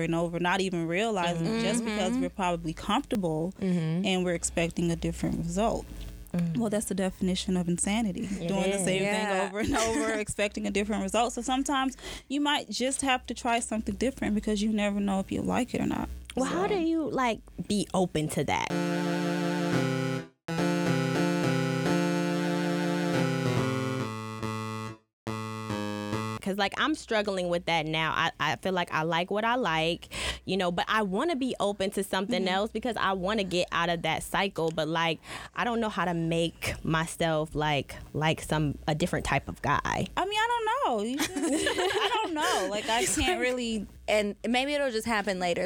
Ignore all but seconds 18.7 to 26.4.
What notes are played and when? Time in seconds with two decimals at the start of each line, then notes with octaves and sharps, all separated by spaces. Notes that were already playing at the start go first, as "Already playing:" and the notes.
Already playing: D3 F3
19.72 C3 E3
20.48 E3
20.58 D3 F3
20.86 C3 E3
21.15 D3 F3
21.43 C3 E3
21.85 D3 F3
23.14 C3 E3
23.46 B2
23.56 A2 C3
24.00 A2
24.42 A2
25.27 A2
25.70 G#2
26.12 A2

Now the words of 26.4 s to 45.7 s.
Because like I'm struggling with that now. I, I feel like I like what I like, you know, but I want to be open to something Mm-hmm. else because I want to get out of that cycle. But like I don't know how to make myself like like some a different type of guy. I mean, I don't know. You just, I don't know. Like, I can't really. and maybe it'll just happen later.